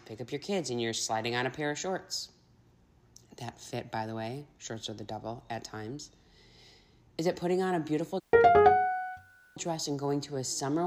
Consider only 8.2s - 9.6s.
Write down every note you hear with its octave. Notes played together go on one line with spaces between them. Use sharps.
A#4
F5
G#4
F#5